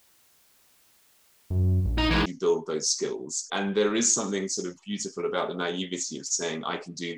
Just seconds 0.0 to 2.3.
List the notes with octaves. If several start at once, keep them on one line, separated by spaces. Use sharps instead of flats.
F#2
A#1
D#4
E3 G#3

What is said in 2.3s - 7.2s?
you build those skills. And there is something sort of beautiful about the naivety of saying, I can do